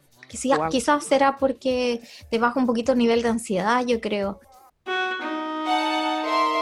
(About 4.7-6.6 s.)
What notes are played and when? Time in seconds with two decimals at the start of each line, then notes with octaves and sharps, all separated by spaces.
4.87 F#4
5.22 D#4
5.66 F#5 A5
6.24 A#4 E5 C6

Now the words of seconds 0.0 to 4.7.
Quizás, será porque te baja un poquito el nivel de ansiedad, yo creo.